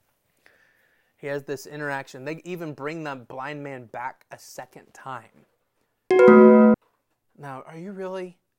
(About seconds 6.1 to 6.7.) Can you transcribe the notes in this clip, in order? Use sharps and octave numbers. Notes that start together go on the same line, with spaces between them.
F#4
B4
A3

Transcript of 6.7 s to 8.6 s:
Now, are you really?